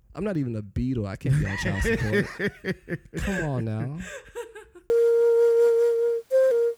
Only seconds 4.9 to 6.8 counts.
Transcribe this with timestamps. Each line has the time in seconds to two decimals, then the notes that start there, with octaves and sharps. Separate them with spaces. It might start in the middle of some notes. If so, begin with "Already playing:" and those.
Already playing: A#4
6.32 C5
6.51 A#4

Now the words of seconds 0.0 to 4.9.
I'm not even a Beatle. I can't be on child support. Come on now.